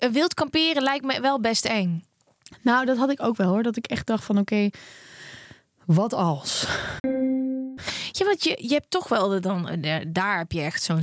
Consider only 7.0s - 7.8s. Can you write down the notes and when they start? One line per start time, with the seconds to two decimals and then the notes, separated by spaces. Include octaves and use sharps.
7.04 C4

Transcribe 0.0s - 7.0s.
Wild kamperen lijkt me wel best eng. Nou, dat had ik ook wel hoor. Dat ik echt dacht van oké, wat als?